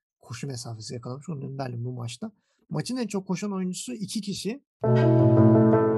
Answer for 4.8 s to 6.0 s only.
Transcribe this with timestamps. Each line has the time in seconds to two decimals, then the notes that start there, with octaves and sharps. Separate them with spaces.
4.84 B2 A3
5.02 E4
5.19 A2
5.37 A2
5.55 A3
5.73 A3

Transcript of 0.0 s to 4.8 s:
koşu mesafesi yakalamış Union Berlin bu maçta. Maçın en çok koşan oyuncusu iki kişi.